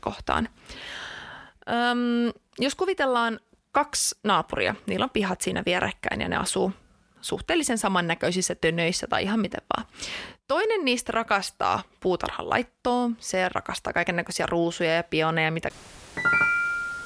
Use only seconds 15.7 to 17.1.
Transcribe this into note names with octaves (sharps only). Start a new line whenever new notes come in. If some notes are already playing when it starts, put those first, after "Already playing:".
B6
F6
D7
F6